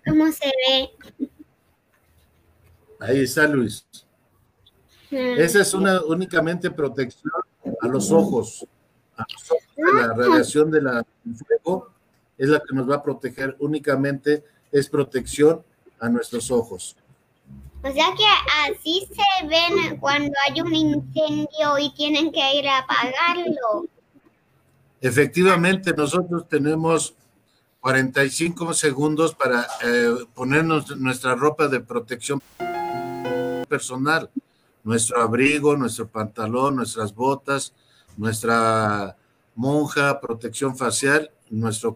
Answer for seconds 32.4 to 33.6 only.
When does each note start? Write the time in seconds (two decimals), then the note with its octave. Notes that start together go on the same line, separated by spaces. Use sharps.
32.60 F3 F5
32.74 G#5
32.88 C3 F5
33.25 C3 B4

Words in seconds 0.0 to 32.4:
cómo se ve. Ahí está Luis. Ah. Esa es una únicamente protección a los ojos. A los ojos de la ah. radiación del fuego es la que nos va a proteger únicamente, es protección a nuestros ojos. O sea que así se ven cuando hay un incendio y tienen que ir a apagarlo. Efectivamente, nosotros tenemos 45 segundos para eh, ponernos nuestra ropa de protección